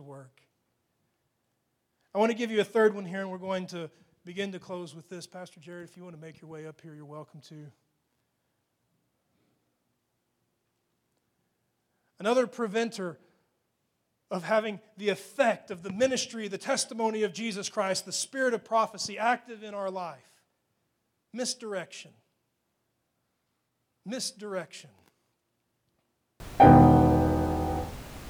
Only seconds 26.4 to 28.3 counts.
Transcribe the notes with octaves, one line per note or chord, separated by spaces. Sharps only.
E1 D#3 B3 B4 F#5 G5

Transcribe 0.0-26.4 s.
work. I want to give you a third one here, and we're going to begin to close with this. Pastor Jared, if you want to make your way up here, you're welcome to. Another preventer of having the effect of the ministry, the testimony of Jesus Christ, the spirit of prophecy active in our life. Misdirection. Misdirection.